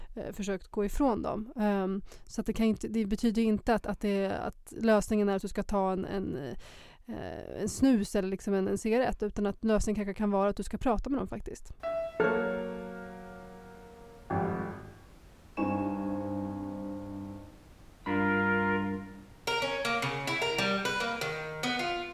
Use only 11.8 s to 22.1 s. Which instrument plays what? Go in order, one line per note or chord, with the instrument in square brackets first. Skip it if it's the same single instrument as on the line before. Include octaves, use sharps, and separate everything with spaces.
[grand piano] E5
[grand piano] F#3 A#3 F6 [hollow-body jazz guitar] A4 C#5
[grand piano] G#1 F2 G3
[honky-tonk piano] G2 C4 D#4 G#5 C#6 E7
[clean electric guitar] G2 D4 B5 [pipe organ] F4 A#4
[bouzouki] A#4
C#4
A#3
C#3
E4
A#4
G3
B4
A#3
D#3
B3
F4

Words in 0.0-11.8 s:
eh, försökt gå ifrån dem. Ehm, så att det, kan inte, det betyder inte att, att, det, att lösningen är att du ska ta en, en eh, en snus eller liksom en, en cigarett utan att lösningen kanske kan vara att du ska prata med dem faktiskt.